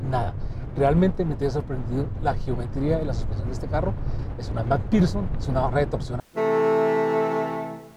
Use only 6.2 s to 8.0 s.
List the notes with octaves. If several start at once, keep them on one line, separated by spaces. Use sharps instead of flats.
C3 E3 A3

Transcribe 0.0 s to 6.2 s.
nada. Realmente me tiene sorprendido la geometría de la suspensión de este carro. Es una McPherson, es una barra de torsión